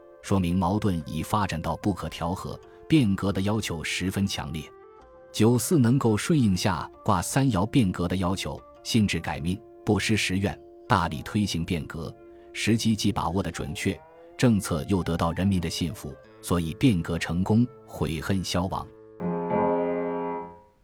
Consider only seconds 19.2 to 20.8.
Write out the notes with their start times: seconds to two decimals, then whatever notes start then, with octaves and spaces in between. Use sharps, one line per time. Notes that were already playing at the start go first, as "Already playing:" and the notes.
Already playing: F2 F3 G#3
19.50 F2 F3 G#3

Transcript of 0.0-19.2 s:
说明矛盾已发展到不可调和，变革的要求十分强烈。九四能够顺应下卦三爻变革的要求，性质改命，不失时愿，大力推行变革，时机既把握的准确，政策又得到人民的信服，所以变革成功，悔恨消亡。